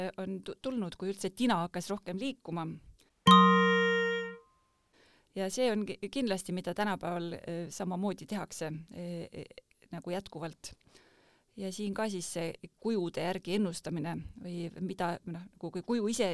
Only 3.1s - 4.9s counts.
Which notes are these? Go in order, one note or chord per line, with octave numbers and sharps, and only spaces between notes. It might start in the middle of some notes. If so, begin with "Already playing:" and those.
F#3 A#4 C6 D#6